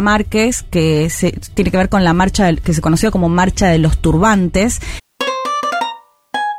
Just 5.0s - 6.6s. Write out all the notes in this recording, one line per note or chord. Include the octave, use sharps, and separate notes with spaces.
C#5
C5
D5
D5
F5
A#5
G#5